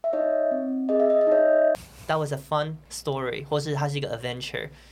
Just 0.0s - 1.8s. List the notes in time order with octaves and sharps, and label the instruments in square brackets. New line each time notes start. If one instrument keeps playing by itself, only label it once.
[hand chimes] E5
D#4 C#5 D#5
C4
G#4 D#5
E5
D#5
E5
D#4 C#5 D#5